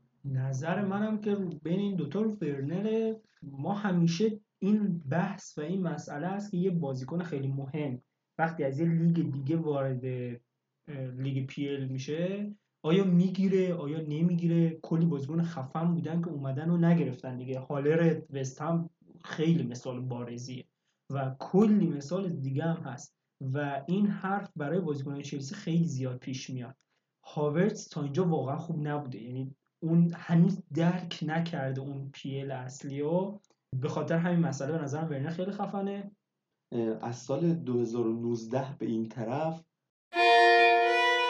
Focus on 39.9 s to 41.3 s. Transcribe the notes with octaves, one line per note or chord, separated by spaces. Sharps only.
F4 A#4
B4